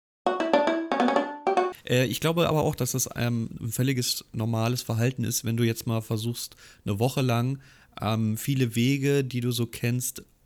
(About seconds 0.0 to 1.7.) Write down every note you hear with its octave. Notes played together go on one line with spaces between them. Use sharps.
F#4
E4
D4
E4
C#4
B3
C#4
D4
G4
F#4